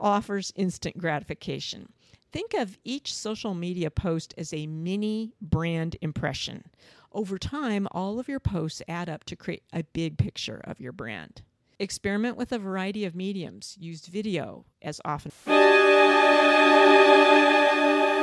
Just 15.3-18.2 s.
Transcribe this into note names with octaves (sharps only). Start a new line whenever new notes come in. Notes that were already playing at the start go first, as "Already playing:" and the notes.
D4 F#4 G4 D#5 G#5 A5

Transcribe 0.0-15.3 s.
offers instant gratification. Think of each social media post as a mini brand impression. Over time, all of your posts add up to create a big picture of your brand. Experiment with a variety of mediums. Use video as often